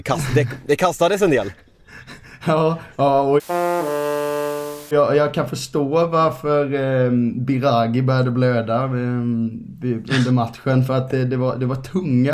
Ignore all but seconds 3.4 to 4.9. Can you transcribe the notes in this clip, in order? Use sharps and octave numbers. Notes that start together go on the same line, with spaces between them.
F3
D3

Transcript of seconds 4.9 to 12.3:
jag, jag, kan förstå varför eh, Biragi började blöda eh, under matchen. För att det, det, var, det var tunga